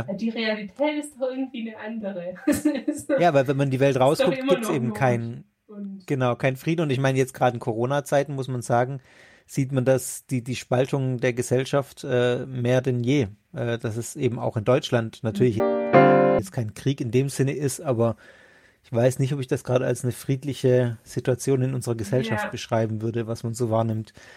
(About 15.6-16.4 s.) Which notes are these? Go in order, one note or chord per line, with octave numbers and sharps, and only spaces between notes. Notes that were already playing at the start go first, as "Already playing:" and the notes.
Already playing: A#3 D4 G4
D3 G3 C4 F4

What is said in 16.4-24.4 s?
jetzt kein Krieg in dem Sinne ist, aber ich weiß nicht, ob ich das gerade als eine friedliche Situation in unserer Gesellschaft ja. beschreiben würde, was man so wahrnimmt.